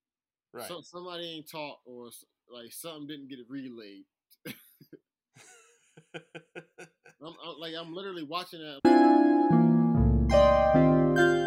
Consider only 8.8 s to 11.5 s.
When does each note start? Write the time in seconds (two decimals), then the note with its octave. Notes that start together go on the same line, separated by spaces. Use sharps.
8.85 C4 D4 E4 F4 G#5
9.50 E3 A#3
9.95 C2 A2 C#3
10.30 D5 D#5 G5 C6
10.74 D#3 C4 F4 G4
11.16 F4 F5 G6